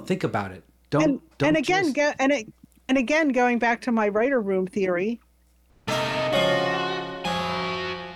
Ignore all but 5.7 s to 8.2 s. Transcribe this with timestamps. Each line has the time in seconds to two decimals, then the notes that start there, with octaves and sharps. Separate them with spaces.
5.88 C3 A#3 D#4 A4 A#4 D#5
6.33 C#3 F3 F4 F#4
7.25 F3 F#4 G#5